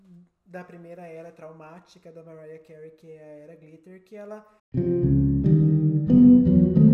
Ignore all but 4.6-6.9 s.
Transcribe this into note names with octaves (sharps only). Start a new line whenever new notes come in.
C3 F3
C#2 C#3
D3 D#3 G3
F#1 F3 G3 B3
E2 F3 F#3
D#3 G#3 A3 C4